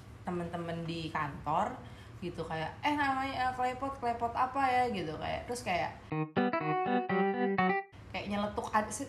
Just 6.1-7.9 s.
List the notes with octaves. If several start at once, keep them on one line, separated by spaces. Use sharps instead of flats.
D#3
G3 B3
E4
D#3 F#4
G3 B3
F#3 G3 G4
B3
F#3 F#4
G4